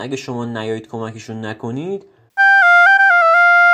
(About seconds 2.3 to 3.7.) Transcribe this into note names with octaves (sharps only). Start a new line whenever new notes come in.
G5
F5
G5
G5
F5
E5
F5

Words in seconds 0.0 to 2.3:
اگه شما نیایید کمکشون نکنید